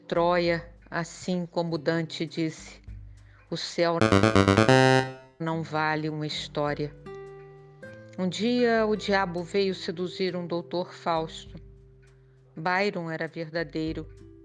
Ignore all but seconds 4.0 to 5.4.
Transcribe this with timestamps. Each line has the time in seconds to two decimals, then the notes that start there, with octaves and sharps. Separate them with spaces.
4.01 A2
4.12 G2
4.23 A2
4.36 G2
4.46 G2
4.57 A2
4.68 C3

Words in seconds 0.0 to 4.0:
Troia, assim como Dante disse: o céu